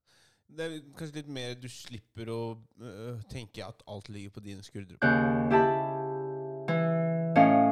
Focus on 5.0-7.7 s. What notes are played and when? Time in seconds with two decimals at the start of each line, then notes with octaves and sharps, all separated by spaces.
5.02 D#2 C#3 F#6 G6
5.51 E4 G4 E5 A5 B5
6.68 E3
7.35 A2 C#4 D#5 F5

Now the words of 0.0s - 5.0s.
Det er kanskje litt mer du slipper å øh, tenke at alt ligger på dine skuldre.